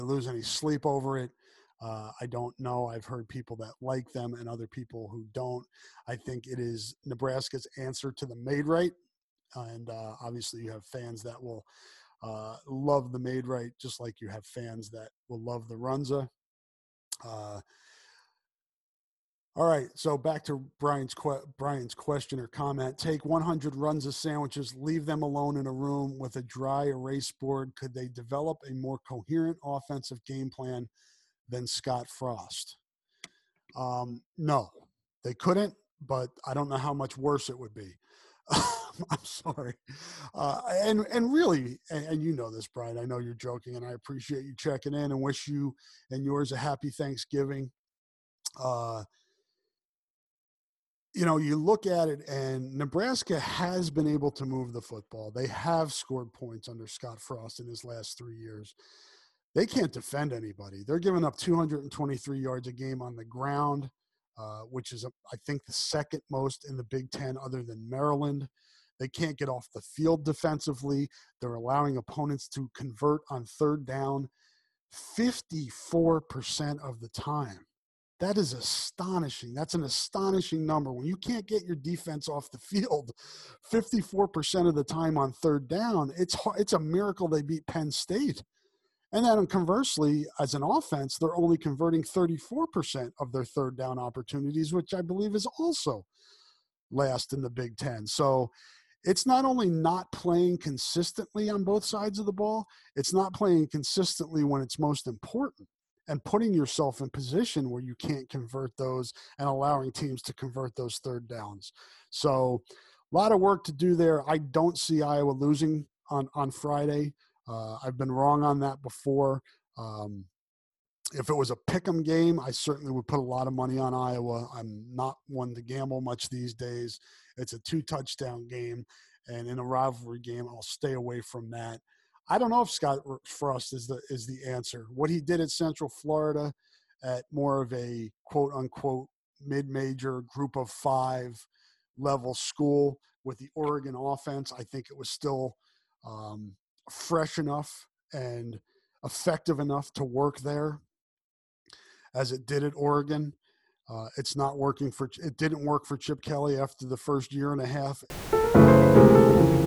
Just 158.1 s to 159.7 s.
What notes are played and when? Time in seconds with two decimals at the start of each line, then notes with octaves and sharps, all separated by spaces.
158.33 A4
158.43 A#4
158.54 F#2 C#3 E3 A3 B4
158.68 C5
158.82 B4
158.94 D2 C3 E3 G#3 A#4
159.15 A4
159.29 A4
159.35 F2 C#3 E3 A#4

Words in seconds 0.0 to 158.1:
lose any sleep over it. Uh, I don't know. I've heard people that like them and other people who don't. I think it is Nebraska's answer to the Maid-Rite, and uh, obviously you have fans that will uh, love the Maid-Rite, just like you have fans that will love the Runza. All right, so back to Brian's que- Brian's question or comment. Take 100 Runza sandwiches, leave them alone in a room with a dry erase board. Could they develop a more coherent offensive game plan than Scott Frost? Um, no, they couldn't, but I don't know how much worse it would be. I'm sorry, uh, and and really, and, and, you know this, Brian. I know you're joking, and I appreciate you checking in, and wish you and yours a happy Thanksgiving. Uh, you know, you look at it, and Nebraska has been able to move the football. They have scored points under Scott Frost in his last three years they can't defend anybody. They're giving up 223 yards a game on the ground, uh, which is, I think, the second most in the Big Ten, other than Maryland. They can't get off the field defensively. They're allowing opponents to convert on third down 54% of the time. That is astonishing. That's an astonishing number. When you can't get your defense off the field 54% of the time on third down, it's it's a miracle they beat Penn State. And then conversely, as an offense, they're only converting 34% of their third down opportunities, which I believe is also last in the Big Ten. So it's not only not playing consistently on both sides of the ball, it's not playing consistently when it's most important and putting yourself in position where you can't convert those and allowing teams to convert those third downs. So a lot of work to do there. I don't see Iowa losing on, on Friday. Uh, I've been wrong on that before. Um, if it was a pick 'em game, I certainly would put a lot of money on Iowa. I'm not one to gamble much these days. It's a two touchdown game, and in a rivalry game, I'll stay away from that. I don't know if Scott Frost is the is the answer. What he did at Central Florida, at more of a quote unquote mid major group of five level school with the Oregon offense, I think it was still um, fresh enough and effective enough to work there as it did at Oregon. Uh, it's not working for it didn't work for Chip Kelly after the first year and a half